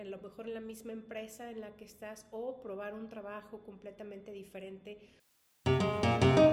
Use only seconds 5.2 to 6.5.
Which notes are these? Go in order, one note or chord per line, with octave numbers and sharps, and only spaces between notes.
C3
G#3
A#2
C3
D#4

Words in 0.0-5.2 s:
lo mejor en la misma empresa en la que estás, o probar un trabajo completamente diferente,